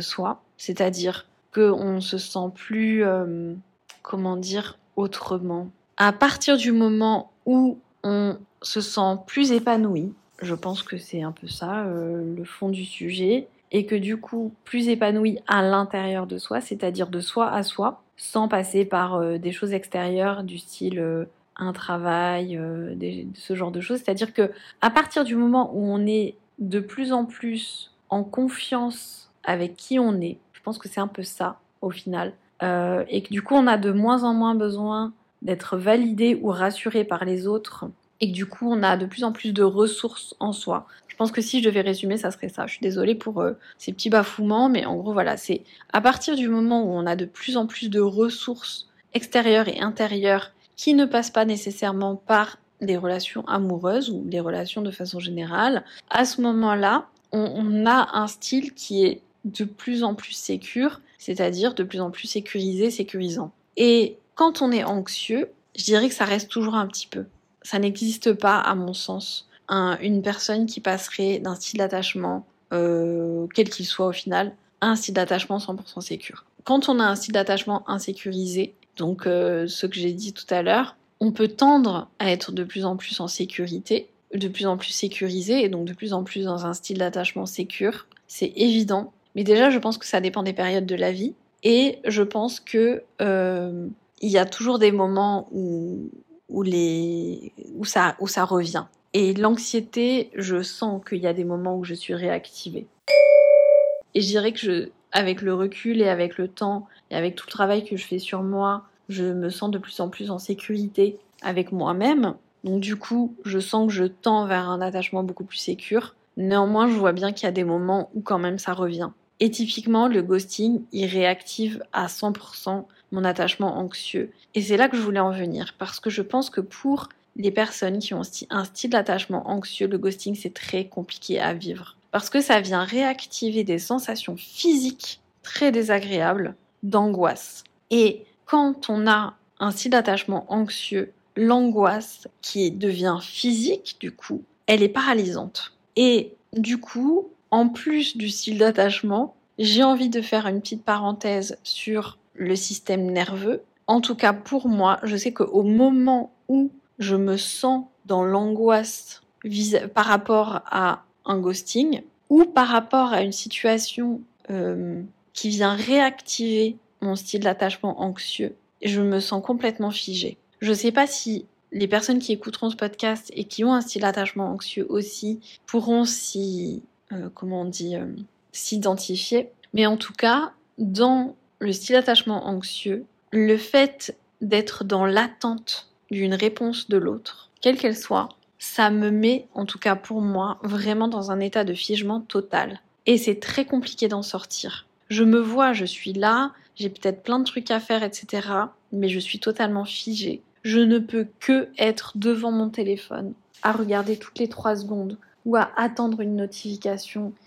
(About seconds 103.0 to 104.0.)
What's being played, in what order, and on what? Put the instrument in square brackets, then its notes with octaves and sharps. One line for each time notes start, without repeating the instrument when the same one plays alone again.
[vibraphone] C#5 D5